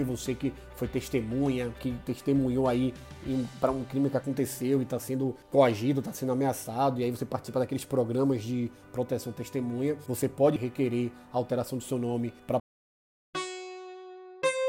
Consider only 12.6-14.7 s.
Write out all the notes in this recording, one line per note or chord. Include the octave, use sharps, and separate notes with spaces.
F#4
C5